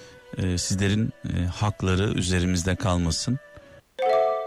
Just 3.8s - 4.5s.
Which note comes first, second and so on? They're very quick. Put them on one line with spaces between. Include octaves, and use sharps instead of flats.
C5 F#5 A4 E5 D6